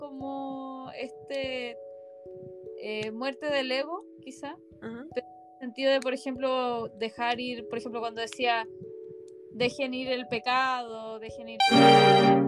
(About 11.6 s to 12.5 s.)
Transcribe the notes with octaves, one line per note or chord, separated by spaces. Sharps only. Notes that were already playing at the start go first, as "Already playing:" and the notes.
Already playing: G5
C#3 G3 A#3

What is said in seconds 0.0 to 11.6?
como este eh, muerte del ego, quizá, Ajá. en el sentido de, por ejemplo, dejar ir, por ejemplo, cuando decía dejen ir el pecado, dejen ir